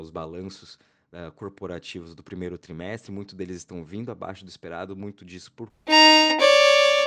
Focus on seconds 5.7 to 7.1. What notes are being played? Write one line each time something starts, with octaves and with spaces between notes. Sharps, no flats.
D#4 A#5
C#5 D5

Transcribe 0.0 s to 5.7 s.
Os balanços uh, corporativos do primeiro trimestre, muitos deles estão vindo abaixo do esperado, muito disso por